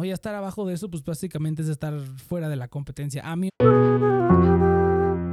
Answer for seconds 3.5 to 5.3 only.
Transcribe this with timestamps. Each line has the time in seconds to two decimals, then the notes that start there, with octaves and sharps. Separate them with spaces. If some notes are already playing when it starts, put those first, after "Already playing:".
3.60 B2 B3 A4
3.70 G#4
4.00 G#4
4.10 G4
4.20 F4
4.29 F2 F3 F#4
4.44 G4
4.59 G4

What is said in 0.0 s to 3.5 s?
Ya estar abajo de eso, pues básicamente es estar fuera de la competencia, a mi